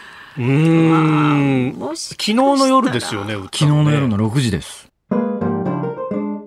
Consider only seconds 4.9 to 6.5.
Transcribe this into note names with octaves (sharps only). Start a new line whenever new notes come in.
G#3 A#3 G#4 B4
G#2 F3 G3 A#3
C#3 F3 G3 D4 E4 G4
A#4
C5
G#3 D4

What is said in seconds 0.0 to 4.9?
うーん。もし昨日の夜ですよね。昨日の夜の6時です。